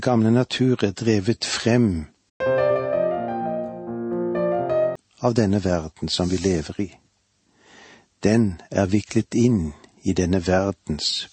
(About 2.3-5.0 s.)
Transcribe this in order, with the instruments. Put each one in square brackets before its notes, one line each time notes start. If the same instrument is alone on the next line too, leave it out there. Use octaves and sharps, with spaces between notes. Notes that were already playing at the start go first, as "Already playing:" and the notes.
[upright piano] C5
C3
D5
C3
D5
F3 D#5
F5
A#2
G5
F3
D#5
F3
A#2
F3
F3 D5
F5
C3
D#5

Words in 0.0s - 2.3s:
gamle natur er drevet frem